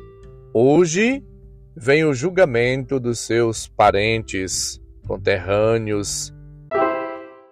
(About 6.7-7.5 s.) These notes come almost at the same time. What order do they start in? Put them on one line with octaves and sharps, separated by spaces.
E5 G4 E4 C5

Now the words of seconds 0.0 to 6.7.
hoje vem o julgamento dos seus parentes, conterrâneos,